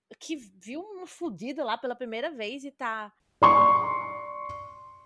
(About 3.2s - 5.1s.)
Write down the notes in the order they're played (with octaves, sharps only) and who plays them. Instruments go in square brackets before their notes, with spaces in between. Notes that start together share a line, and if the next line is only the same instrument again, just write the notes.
[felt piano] D5 C6 C#6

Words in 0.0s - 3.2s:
que viu uma fudida lá pela primeira vez e tá.